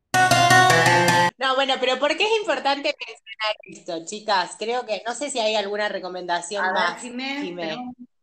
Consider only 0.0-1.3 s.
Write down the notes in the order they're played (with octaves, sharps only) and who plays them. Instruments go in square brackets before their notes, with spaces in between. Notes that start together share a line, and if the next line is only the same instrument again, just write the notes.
[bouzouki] F#4
F4
F#4
E3
F3
F3